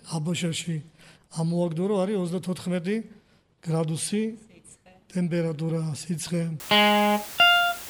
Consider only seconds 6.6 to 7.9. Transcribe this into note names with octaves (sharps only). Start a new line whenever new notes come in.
G#3
F5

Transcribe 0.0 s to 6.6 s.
აბაშაში ამოაგდო რომ არის 34 გრადუსი ტემპერატურა, სიცხე.